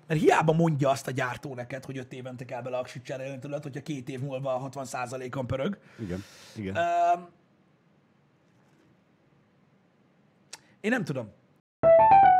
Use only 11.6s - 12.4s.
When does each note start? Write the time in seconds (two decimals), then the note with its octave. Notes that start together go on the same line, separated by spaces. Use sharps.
11.83 E5
11.99 A5
12.11 G5
12.23 F#5